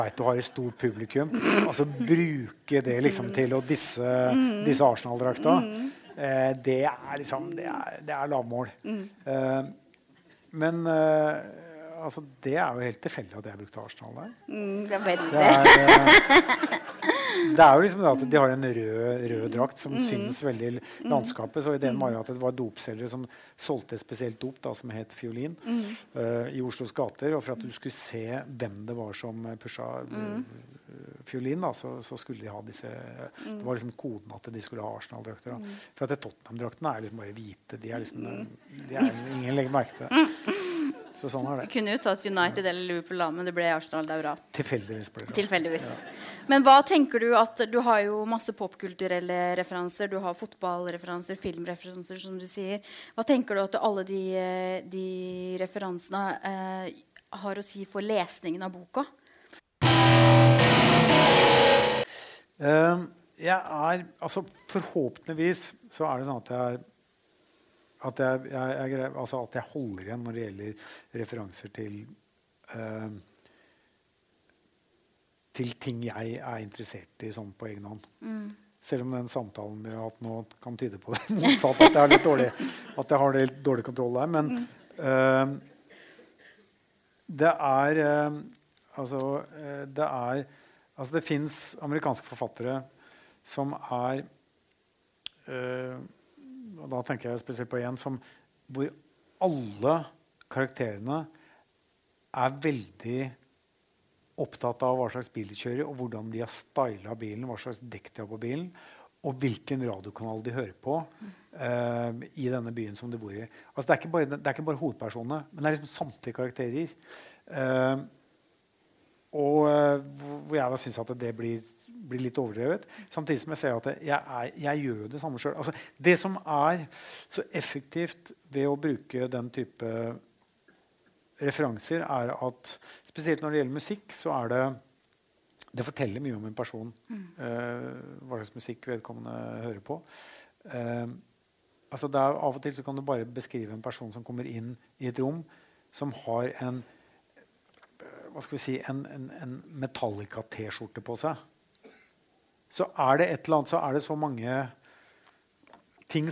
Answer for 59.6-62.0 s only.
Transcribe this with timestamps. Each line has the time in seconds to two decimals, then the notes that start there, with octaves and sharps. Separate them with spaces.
59.83 B2 E4 G5
60.60 D#3 A3 B3 F4 F#4 B4
61.10 D4 E4 F#4 D#5
61.27 A#4 B4 C#5 G#5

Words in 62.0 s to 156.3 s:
Uh, jeg er Altså, forhåpentligvis så er det sånn at jeg at jeg, jeg, jeg, altså at jeg holder igjen når det gjelder referanser til uh, til ting jeg er interessert i sånn på egen hånd. Mm. Selv om den samtalen vi har hatt nå, kan tyde på det motsatt. At jeg har litt dårlig, at jeg har litt dårlig kontroll der. Men uh, det er uh, Altså, uh, det er Altså, det fins amerikanske forfattere som er Og da tenker jeg spesielt på én som hvor alle karakterene er veldig opptatt av hva slags bil de kjører, og hvordan de har styla bilen, hva slags dekk de har på bilen, og hvilken radiokanal de hører på uh, i denne byen som de bor i. Altså, det, er ikke bare, det er ikke bare hovedpersonene, men det er liksom samtlige karakterer. Uh, og uh, hvor jeg da syns at det blir, blir, litt overdrevet. Samtidig som jeg ser at jeg, er, jeg gjør det samme sjøl. Altså, det som er så effektivt ved å bruke den type referanser, er at spesielt når det gjelder musikk, så er det det forteller mye om en person. Mm. Uh, hva slags musikk vedkommende hører på. Uh, altså er, av og til så kan du bare beskrive en person som kommer inn i et rom som har en hva skal vi si, en, en, en Metallica-T-skjorte på seg, så er det et eller annet, så er det så mange ting